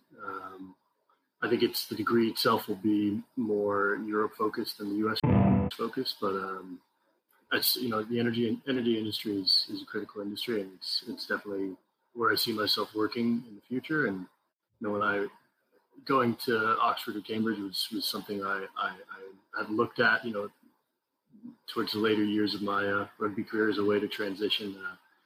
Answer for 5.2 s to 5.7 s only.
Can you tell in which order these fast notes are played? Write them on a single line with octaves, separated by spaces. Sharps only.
D3 B2 G2 E2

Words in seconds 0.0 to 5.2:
Um, I think it's the degree itself will be more Europe focused than the U.S.